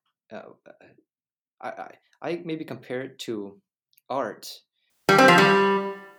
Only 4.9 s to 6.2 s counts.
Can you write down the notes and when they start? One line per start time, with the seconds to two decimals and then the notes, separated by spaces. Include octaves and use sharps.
5.09 G3
5.18 C4
5.28 F3
5.38 G3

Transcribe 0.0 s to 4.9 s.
uh, I, I I maybe compare it to art.